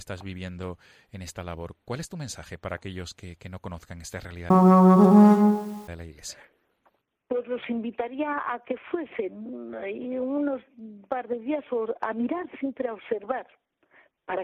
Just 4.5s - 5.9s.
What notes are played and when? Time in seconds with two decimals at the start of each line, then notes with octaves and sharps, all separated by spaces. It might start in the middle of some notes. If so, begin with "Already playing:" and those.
Already playing: F#3
4.97 G#3
5.05 F#3
5.11 G#3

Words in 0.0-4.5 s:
estás viviendo en esta labor. ¿Cuál es tu mensaje para aquellos que, que no conozcan esta realidad